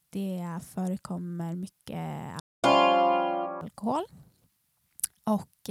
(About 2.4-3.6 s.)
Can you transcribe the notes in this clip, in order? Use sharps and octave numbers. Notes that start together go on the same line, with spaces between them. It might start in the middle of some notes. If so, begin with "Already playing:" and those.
F3 G3 C#4 F4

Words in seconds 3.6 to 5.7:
alkohol och